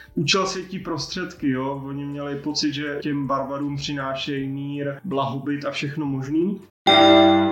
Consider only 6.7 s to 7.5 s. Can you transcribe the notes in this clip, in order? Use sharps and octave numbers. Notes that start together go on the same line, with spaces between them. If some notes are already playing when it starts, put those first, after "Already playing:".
G2 G3 E4 G5